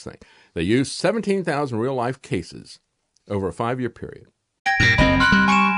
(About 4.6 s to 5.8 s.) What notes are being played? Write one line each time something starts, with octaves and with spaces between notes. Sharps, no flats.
G5 G#6 A#6 D7
G2 A#2 A#6 D7
F#1 F2 C4 D#5 B5
C6 F6 F#6
G3
G#5 C#6 D7 E7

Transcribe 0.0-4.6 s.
thing. They used 17,000 real life cases over a five year period.